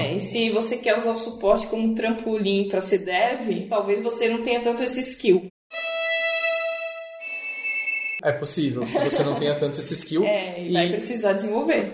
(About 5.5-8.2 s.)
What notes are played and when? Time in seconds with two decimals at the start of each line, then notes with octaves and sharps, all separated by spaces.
5.72 E5
7.22 C#7 E7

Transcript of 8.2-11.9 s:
É possível que você não tenha tanto esse skill. É, e, e vai precisar desenvolver.